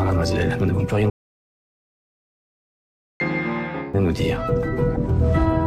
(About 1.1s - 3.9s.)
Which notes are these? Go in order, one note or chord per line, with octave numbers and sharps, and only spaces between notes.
G#1 D#2 F3 C7
A#2
C#2